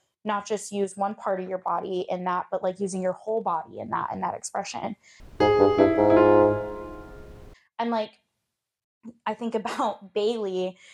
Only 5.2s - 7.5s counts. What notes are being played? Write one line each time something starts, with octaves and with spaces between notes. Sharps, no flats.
G#2 G#4
G2
G2 E4
G#2
E4
F4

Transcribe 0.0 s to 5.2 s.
not just use one part of your body in that, but like using your whole body in that in that expression.